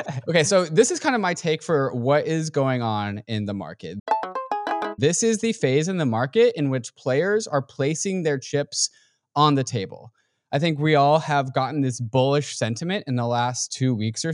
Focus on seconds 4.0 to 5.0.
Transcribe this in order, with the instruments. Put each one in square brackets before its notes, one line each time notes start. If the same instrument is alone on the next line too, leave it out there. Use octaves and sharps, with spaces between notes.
[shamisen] E5 A5
F#3
C5
G#4
E4 G4 G#4
G#3 E4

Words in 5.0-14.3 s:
This is the phase in the market in which players are placing their chips on the table. I think we all have gotten this bullish sentiment in the last two weeks or